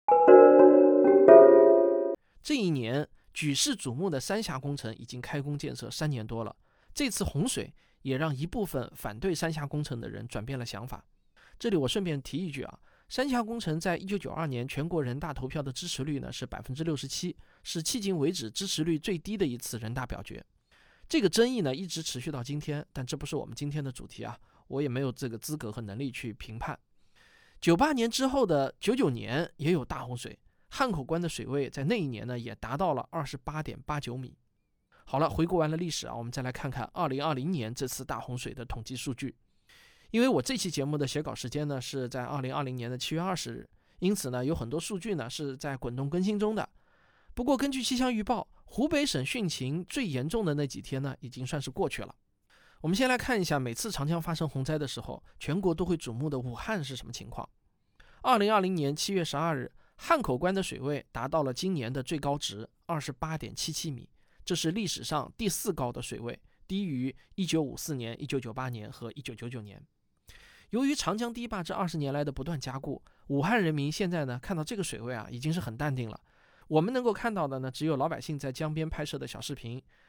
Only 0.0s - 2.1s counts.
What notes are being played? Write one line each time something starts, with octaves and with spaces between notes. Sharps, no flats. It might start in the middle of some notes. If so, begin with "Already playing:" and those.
B4 G#5
D4 F#4 A#4 C5 D5
D4 F#4 C#5
C#4 G4
F4 G#4 A4 C5 C#5 E5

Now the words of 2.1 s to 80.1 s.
这一年举世瞩目的三峡工程已经开工建设三年多了，这次洪水也让一部分反对三峡工程的人转变了想法。这里我顺便提一句啊。三峡工程在一九九二年全国人大投票的支持率呢是百分之六十七，是迄今为止支持率最低的一次人大表决。这个争议呢一直持续到今天，但这不是我们今天的主题啊，我也没有这个资格和能力去评判。九八年之后的九九年也有大洪水，汉口关的水位在那一年呢也达到了二十八点八九米。好了，回顾完了历史啊，我们再来看看二零二零年这次大洪水的统计数据。因为我这期节目的写稿时间呢是在二零二零年的七月二十日，因此呢有很多数据呢是在滚动更新中的。不过根据气象预报，湖北省汛情最严重的那几天呢已经算是过去了。我们先来看一下，每次长江发生洪灾的时候，全国都会瞩目的武汉是什么情况。二零二零年七月十二日，汉口关的水位达到了今年的最高值二十八点七七米，这是历史上第四高的水位，低于一九五四年、一九九八年和一九九九年。由于长江堤坝这二十年来的不断加固，武汉人民现在呢看到这个水位啊，已经是很淡定了。我们能够看到的呢，只有老百姓在江边拍摄的小视频。